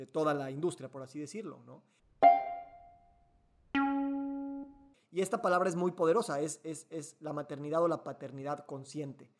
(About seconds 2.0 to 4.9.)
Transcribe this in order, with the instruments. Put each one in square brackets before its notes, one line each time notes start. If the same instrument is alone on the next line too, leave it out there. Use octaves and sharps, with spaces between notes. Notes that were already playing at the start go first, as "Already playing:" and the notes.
[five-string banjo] F5 G5
[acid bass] C#4